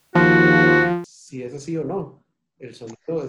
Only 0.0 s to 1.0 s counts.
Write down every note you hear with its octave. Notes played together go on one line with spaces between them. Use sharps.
D#2 F3 F#4